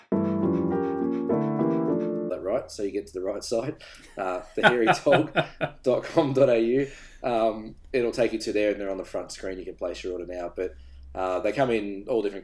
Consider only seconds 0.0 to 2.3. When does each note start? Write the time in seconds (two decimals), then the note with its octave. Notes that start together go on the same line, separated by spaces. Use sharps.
0.12 G2 E3 A3 E4 A4
0.41 F2 E3 G3 C#4 F4
0.70 F3 C#4 G4 A#4
1.00 F3 A#3 C#4
1.29 D3 A3 E4 A4
1.59 E3 A#3 C#4 E4 G4
1.88 F3 A3 D4 A4